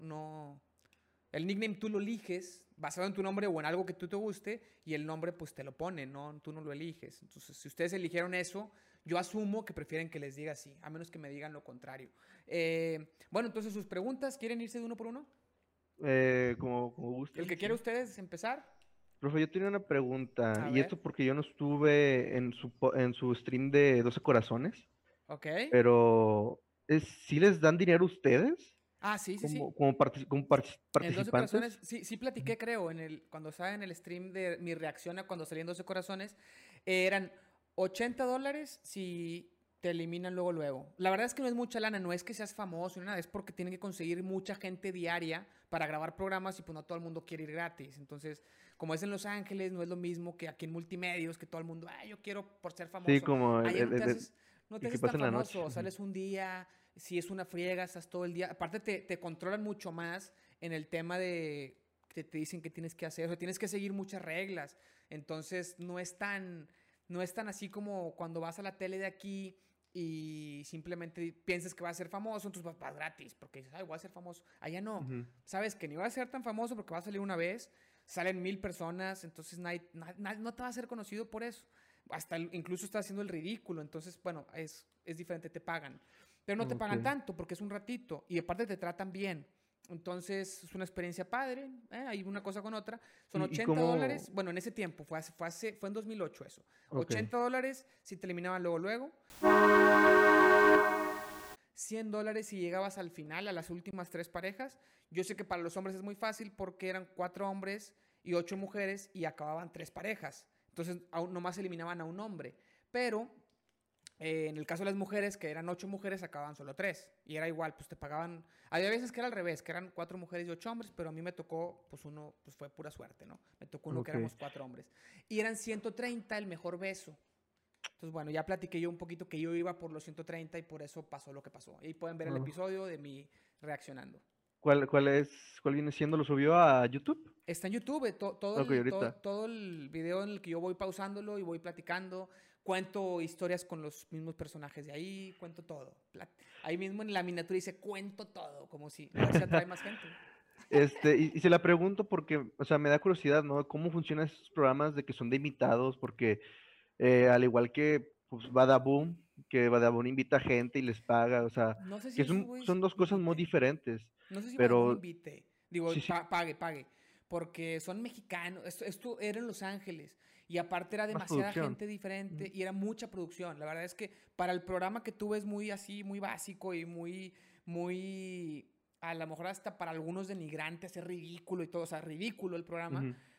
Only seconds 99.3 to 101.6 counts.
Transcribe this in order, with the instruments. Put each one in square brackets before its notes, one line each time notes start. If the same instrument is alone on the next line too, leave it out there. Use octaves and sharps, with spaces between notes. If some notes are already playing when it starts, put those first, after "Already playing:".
[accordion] G#3 D#4 F#4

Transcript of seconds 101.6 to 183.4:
100 dólares si llegabas al final, a las últimas tres parejas. Yo sé que para los hombres es muy fácil porque eran cuatro hombres y ocho mujeres y acababan tres parejas. Entonces, aún nomás eliminaban a un hombre. Pero eh, en el caso de las mujeres, que eran ocho mujeres, acababan solo tres. Y era igual, pues te pagaban. Había veces que era al revés, que eran cuatro mujeres y ocho hombres, pero a mí me tocó, pues uno, pues fue pura suerte, ¿no? Me tocó uno okay. que éramos cuatro hombres. Y eran 130 el mejor beso. Entonces, bueno, ya platiqué yo un poquito que yo iba por los 130 y por eso pasó lo que pasó. Y pueden ver el episodio de mi reaccionando. ¿Cuál, cuál, es, ¿Cuál viene siendo? ¿Lo subió a YouTube? Está en YouTube, to, todo, okay, el, todo, todo, el video en el que yo voy pausándolo y voy platicando. Cuento historias con los mismos personajes de ahí, cuento todo. Ahí mismo en la miniatura dice cuento todo, como si no se atrae más gente. Este, y, y, se la pregunto porque, o sea, me da curiosidad, ¿no? ¿Cómo funcionan esos programas de que son de invitados? Porque eh, al igual que pues, Badaboom, que Badaboom invita gente y les paga, o sea, no sé si que son, son, dos cosas muy diferentes. No sé si pero... Digo, sí, sí. Pa pague, pague, porque son mexicanos, esto, esto, era en Los Ángeles, y aparte era demasiada gente diferente, mm. y era mucha producción, la verdad es que para el programa que tuve es muy así, muy básico y muy, muy, a lo mejor hasta para algunos denigrantes, es ridículo y todo, o sea, ridículo el programa, uh -huh.